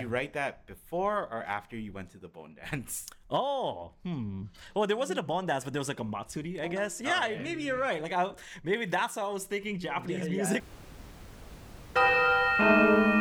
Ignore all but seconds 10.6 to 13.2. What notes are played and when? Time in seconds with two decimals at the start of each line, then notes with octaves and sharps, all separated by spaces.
11.96 B4 G5 D#6 F6 A#6 E7
12.59 G#3 A3 D#4 D6 D#7 E7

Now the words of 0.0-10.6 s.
you write that before or after you went to the bone dance? Oh, hmm. Well, there wasn't a bone dance, but there was like a matsuri, I guess. Yeah, yeah. maybe you're right. Like, I, maybe that's how I was thinking Japanese Yeah, music yeah.